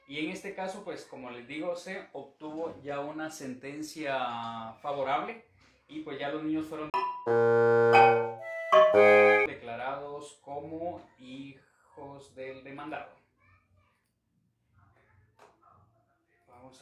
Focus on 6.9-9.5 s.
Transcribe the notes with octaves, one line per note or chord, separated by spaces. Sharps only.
B5
A#2
C#5 G5 A5
E5
D#5 C6 C#6
G#2 G#4 F#5 G5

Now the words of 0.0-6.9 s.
Y en este caso pues como les digo se obtuvo ya una sentencia favorable y pues ya los niños fueron